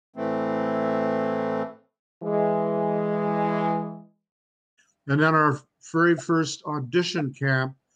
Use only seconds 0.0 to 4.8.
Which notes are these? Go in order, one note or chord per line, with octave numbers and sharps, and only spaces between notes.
A2 E3 A3 C4
E3 G#3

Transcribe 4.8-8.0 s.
And then our very first audition camp